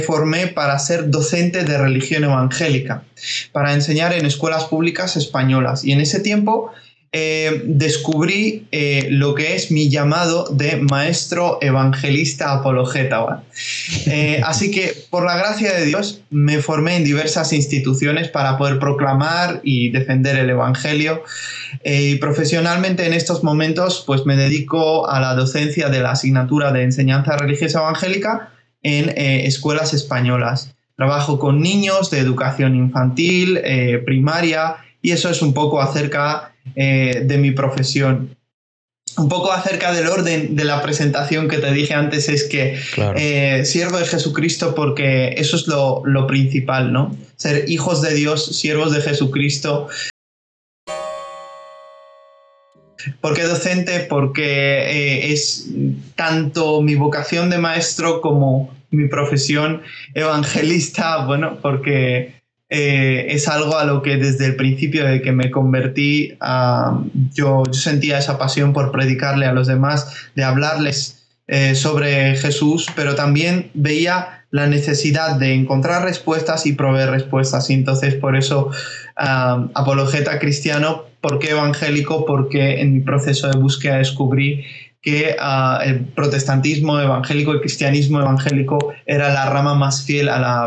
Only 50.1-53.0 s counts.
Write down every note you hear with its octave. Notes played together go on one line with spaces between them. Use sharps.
B4 C#5 D#5 G5 A5